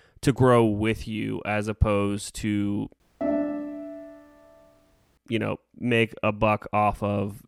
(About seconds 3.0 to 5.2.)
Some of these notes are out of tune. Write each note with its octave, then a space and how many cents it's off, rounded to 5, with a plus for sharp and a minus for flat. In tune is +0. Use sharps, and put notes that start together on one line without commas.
D4 +0 E5 +0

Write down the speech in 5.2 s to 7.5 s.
you know make a buck off of